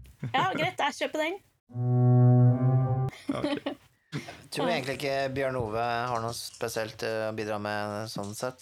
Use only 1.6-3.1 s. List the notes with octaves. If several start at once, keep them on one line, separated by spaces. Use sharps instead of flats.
B2
C3